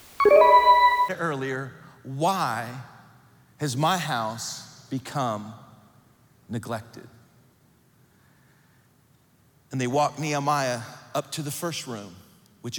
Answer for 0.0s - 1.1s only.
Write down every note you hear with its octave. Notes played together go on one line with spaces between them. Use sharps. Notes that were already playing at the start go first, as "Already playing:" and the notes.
C#6
G#4
D5
D#5
B5